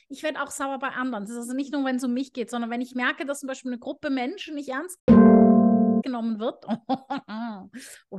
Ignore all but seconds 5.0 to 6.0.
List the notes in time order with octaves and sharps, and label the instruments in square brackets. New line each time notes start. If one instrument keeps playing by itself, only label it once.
[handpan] G3 A3 A#3 C5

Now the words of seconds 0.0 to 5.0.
ich werd auch sauer bei anderen. Das ist also nicht nur, wenn es um mich geht, sondern wenn ich merke, dass zum Beispiel eine Gruppe Menschen nicht ernst